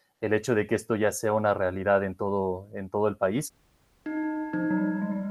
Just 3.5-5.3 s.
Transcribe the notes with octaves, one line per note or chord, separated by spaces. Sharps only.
D#4
F3 D#4
F#3
G3
G#3
G3